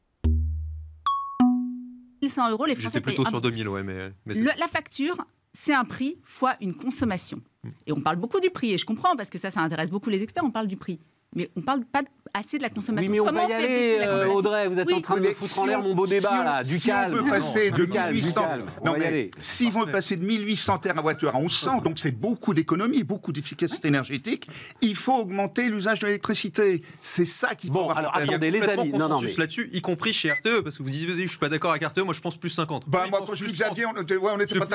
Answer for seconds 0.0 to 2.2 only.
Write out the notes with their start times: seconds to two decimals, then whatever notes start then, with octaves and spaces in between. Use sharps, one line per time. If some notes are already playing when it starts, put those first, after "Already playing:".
0.24 D#2
1.06 C#6
1.40 B3